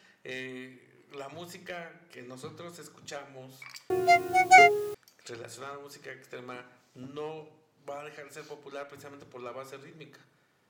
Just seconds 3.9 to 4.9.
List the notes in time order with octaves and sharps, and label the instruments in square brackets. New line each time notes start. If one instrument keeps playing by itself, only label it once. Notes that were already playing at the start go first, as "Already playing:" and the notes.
Already playing: [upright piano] F4 F#4
[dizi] F5
F#5
F#5
[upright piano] G#4 [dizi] F5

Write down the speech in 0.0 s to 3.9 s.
eh, la música que nosotros escuchamos